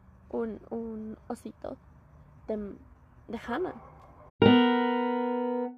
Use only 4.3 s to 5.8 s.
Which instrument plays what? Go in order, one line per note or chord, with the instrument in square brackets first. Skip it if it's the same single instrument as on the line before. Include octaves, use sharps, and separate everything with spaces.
[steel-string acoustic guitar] B3 A#4